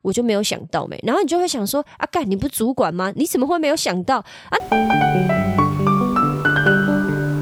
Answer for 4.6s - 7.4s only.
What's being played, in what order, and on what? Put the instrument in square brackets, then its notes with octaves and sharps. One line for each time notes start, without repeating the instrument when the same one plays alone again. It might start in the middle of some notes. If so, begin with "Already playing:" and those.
Already playing: [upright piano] F#5
[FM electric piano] A3 [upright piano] G5
[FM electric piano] D3 [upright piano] G5
[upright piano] F#5
[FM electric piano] F#3
[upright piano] E5
[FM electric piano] G2
[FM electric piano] D3 [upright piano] C#6
[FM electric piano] G3
[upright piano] D6
[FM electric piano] B3
[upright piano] E6
[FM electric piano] D3
[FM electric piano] D3 [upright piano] F#6
[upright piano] G6
[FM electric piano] G3 [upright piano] F#6
[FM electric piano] D4
D3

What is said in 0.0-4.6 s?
我就没有想到没，然后你就就会想说啊，干你不主管吗？你怎么会没有想到啊？